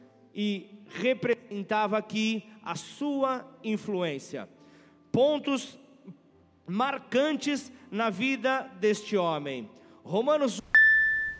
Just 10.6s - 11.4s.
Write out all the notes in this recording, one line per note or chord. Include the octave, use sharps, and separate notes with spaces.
A6